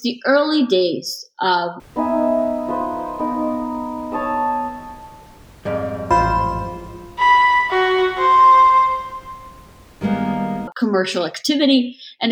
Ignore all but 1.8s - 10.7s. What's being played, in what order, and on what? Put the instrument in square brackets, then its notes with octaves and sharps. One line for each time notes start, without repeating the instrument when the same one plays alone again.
[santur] B3 D#4 E5 G#5
F3 B4 C5
B3 D#4 A#4
C#5 A5 D#6 E6
[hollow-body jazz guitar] F2 G#2 G3
[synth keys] A1 C5 E7 [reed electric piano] F4 [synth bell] B5
[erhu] B5
F#4
C5
[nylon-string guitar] D#3 G3 G#3 A#3 B3